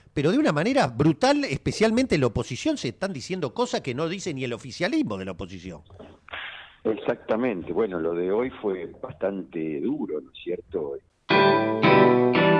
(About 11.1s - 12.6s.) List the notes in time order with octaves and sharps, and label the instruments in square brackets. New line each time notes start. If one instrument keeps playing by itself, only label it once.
[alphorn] A2 [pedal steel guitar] D3 G3 E4 G4 B4
[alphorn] B2 [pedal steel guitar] D3 G3 E4 G4 B4
[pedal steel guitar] E3 G3 D4